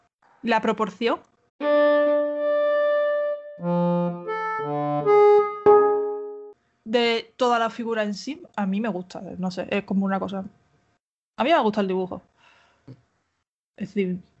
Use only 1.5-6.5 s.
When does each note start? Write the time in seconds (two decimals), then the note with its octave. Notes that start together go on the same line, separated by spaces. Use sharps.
1.61 D4
2.37 D5
3.60 F3
4.27 A4
4.60 D3
5.06 G#4
5.66 G#4